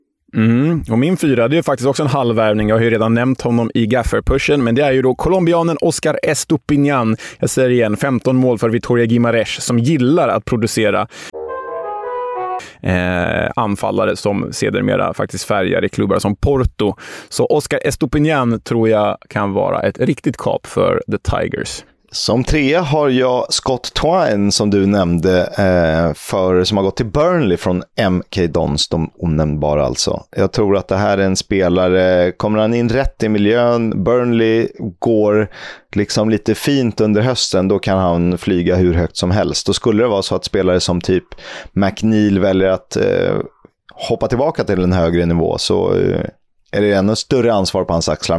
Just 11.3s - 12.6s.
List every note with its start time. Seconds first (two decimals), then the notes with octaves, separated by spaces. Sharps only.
11.33 D#2
11.47 C5
11.66 E3
11.82 G#4
12.03 B4
12.35 F#4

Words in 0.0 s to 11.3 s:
Mm. Och min fyra, det är faktiskt också en halvvärvning. Jag har ju redan nämnt honom i gaffer-pushen, men det är ju då colombianen Oscar Estupinan. Jag säger igen, 15 mål för Victoria Gimares som gillar att producera